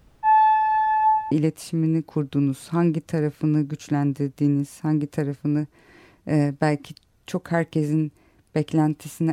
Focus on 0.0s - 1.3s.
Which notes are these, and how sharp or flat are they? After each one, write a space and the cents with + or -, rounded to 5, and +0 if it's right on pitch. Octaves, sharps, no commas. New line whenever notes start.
A5 -25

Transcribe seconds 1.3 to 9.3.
iletişimini kurduğunuz, hangi tarafını güçlendirdiğiniz, hangi tarafını e, belki çok herkesin beklentisine